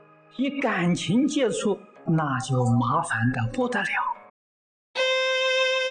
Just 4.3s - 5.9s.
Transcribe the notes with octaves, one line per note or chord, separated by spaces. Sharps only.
C5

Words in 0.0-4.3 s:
以感情接触，那就麻烦的不得了。